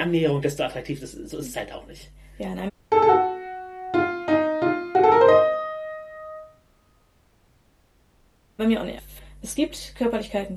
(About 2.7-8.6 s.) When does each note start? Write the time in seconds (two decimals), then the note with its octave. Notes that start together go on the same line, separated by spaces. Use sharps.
2.92 A4
3.02 A4
3.09 F#4
3.94 F4
4.28 D#4
4.62 F4
4.95 F#4
5.03 A4
5.12 A#4
5.21 C5
5.28 D#5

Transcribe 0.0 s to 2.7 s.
Annäherung, desto attraktiv. Das, so ist es halt auch nicht. Ja, nein,